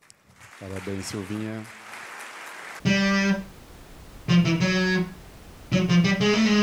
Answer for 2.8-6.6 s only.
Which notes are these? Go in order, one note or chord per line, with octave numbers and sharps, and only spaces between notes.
G3
F3
E3
F#3
F#3
F3
G3
G#3
A3
G#3